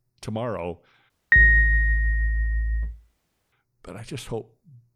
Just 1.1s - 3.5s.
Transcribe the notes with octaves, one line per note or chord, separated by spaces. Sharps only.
A1 A#6